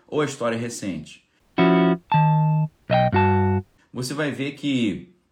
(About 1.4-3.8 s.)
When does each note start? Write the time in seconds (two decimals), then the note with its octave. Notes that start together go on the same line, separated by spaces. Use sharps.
1.58 F3 C#4 E4 F#4
2.12 D#3 A5
2.90 B1 D#5 E5 G5
3.12 G2 F#4 A5